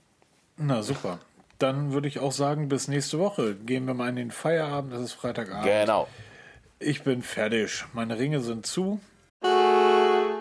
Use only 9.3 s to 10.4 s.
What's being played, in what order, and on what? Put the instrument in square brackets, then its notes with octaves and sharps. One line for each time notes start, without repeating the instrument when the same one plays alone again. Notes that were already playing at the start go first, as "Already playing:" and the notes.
[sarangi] A3 [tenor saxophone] F#4 [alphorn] G#4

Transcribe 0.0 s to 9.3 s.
Na super. Dann würde ich auch sagen, bis nächste Woche. Gehen wir mal in den Feierabend, das ist Freitagabend. Genau. Ich bin fertig. Meine Ringe sind zu.